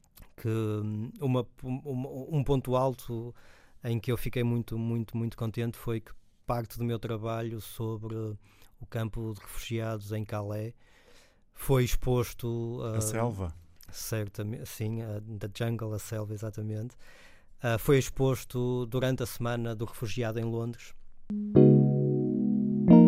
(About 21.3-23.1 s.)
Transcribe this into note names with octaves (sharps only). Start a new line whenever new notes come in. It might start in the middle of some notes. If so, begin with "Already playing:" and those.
Already playing: G#3
C#3 G#3 B3 D#4 F#4
F3 A#3 D#4 A#4